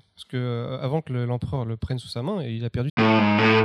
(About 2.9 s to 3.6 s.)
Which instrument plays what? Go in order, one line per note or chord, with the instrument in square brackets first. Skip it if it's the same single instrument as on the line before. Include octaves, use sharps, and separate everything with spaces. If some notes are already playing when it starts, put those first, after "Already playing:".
[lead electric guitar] A2
G#2
A2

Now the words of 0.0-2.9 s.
Parce que euh, avant que le- l'empereur le prenne sous sa main, il a perdu